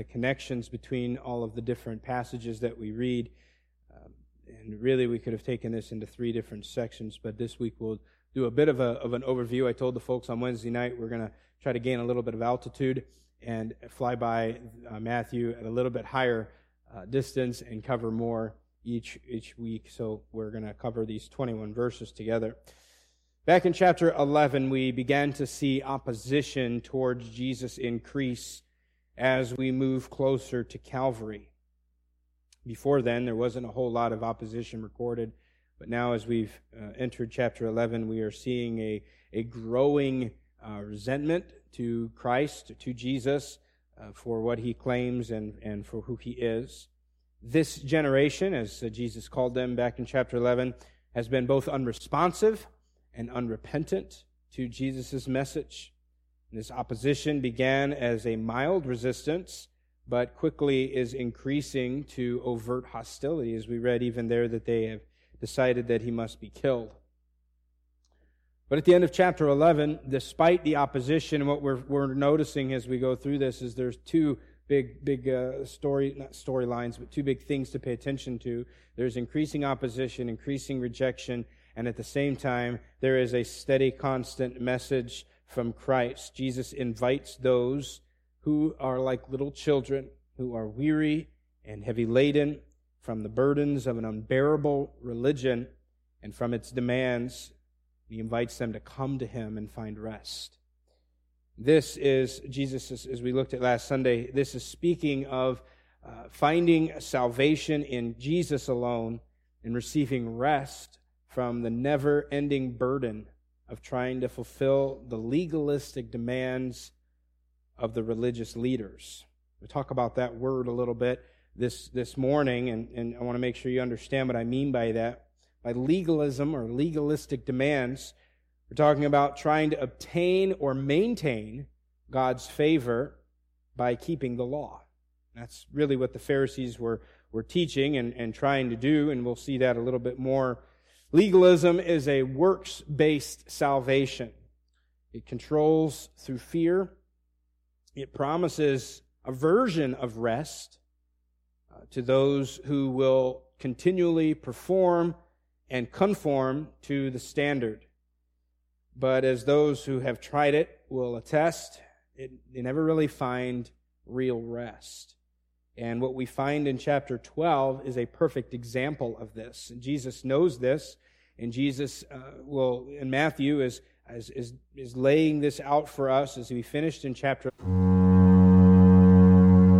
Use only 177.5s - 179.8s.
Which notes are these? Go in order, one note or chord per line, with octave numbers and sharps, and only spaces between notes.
F#2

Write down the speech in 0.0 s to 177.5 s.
connections between all of the different passages that we read. Um, and really, we could have taken this into three different sections, but this week we'll do a bit of, a, of an overview. I told the folks on Wednesday night we're going to try to gain a little bit of altitude and fly by uh, Matthew at a little bit higher uh, distance and cover more each each week. So we're going to cover these 21 verses together. Back in chapter 11, we began to see opposition towards Jesus increase as we move closer to Calvary. Before then, there wasn't a whole lot of opposition recorded, but now as we've uh, entered chapter 11, we are seeing a, a growing uh, resentment to Christ, to Jesus, uh, for what he claims and, and for who he is. This generation, as uh, Jesus called them back in chapter 11, has been both unresponsive and unrepentant to Jesus' message. This opposition began as a mild resistance, but quickly is increasing to overt hostility, as we read even there that they have decided that he must be killed. But at the end of chapter 11, despite the opposition, what we're, we're noticing as we go through this is there's two big, big uh, story, not storylines, but two big things to pay attention to. There's increasing opposition, increasing rejection, and at the same time, there is a steady, constant message from Christ. Jesus invites those who are like little children, who are weary and heavy laden from the burdens of an unbearable religion and from its demands he invites them to come to him and find rest. This is, Jesus, as we looked at last Sunday, this is speaking of uh, finding salvation in Jesus alone and receiving rest from the never ending burden of trying to fulfill the legalistic demands of the religious leaders. We talk about that word a little bit this, this morning, and, and I want to make sure you understand what I mean by that by legalism or legalistic demands. We're talking about trying to obtain or maintain God's favor by keeping the law. That's really what the Pharisees were, were teaching and, and trying to do, and we'll see that a little bit more. Legalism is a works based salvation. It controls through fear. It promises a version of rest uh, to those who will continually perform and conform to the standard. But as those who have tried it will attest, it, they never really find real rest. And what we find in chapter 12 is a perfect example of this. And Jesus knows this, and Jesus uh, will, in Matthew, is, is, is, is laying this out for us as we finished in chapter